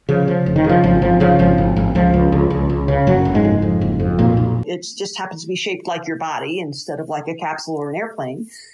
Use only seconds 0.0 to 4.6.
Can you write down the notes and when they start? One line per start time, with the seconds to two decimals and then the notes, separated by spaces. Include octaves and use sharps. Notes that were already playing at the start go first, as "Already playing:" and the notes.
0.09 C#3 F3
0.27 C#3 F3
0.46 F1
0.56 D#3
0.64 C#3 F3
0.84 G#1 F3
1.02 G#1 F3
1.20 C#3 F3
1.39 G#1 F3
1.58 G#1
1.76 G#1
1.95 C#2 F3
2.14 C#2
2.32 C#2
2.50 C#2
2.69 C#2
2.88 C#3
3.07 F#1 F#2 F#3
3.25 F#1
3.35 G#2 G#3
3.45 F2
3.62 F2
3.81 F#1
4.00 F2
4.18 B1 A#2 A#3
4.37 B1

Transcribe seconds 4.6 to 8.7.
It just happens to be shaped like your body instead of like a capsule or an airplane.